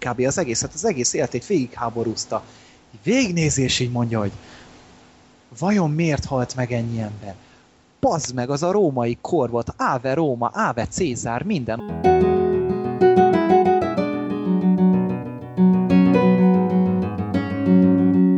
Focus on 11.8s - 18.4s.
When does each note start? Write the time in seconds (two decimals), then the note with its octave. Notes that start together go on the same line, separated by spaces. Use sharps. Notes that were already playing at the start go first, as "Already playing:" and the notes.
Already playing: G#3
11.89 E2
12.04 E2 F#4 F#5
12.21 G#3
12.36 E2
12.53 B2
12.69 G#3
12.84 B2
13.01 B2 F#4 F#5
13.16 G#3 F#4 F#5
13.33 G#3 E4 E5
13.49 G#3 F#4 F#5
13.65 G#3 F#4 F#5
13.81 B2 E4 E5
13.97 G#3 D4 D5
14.13 B2
14.30 G#3
14.45 F#3
14.61 F#3
14.78 F#3
14.93 B2
15.09 B2
15.25 B2
15.41 B2
15.57 F#3
15.73 B2
15.90 F#3 C#4 C#5
16.05 B2
16.14 B3 B4
16.22 F#3
16.38 F#3
16.54 G#2
16.70 F#3
16.86 G#2
17.02 G#2
17.18 G#2
17.34 G#2 C#4 C#5
17.50 G#2
17.66 F#3
17.82 G#2
17.98 F#3
18.14 F#3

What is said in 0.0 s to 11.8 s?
kb. az egészet, az egész életét végigháborúzta. Végignézi, és így mondja, hogy vajon miért halt meg ennyi ember? Pazd meg, az a római kor volt, Áve Róma, Áve Cézár, minden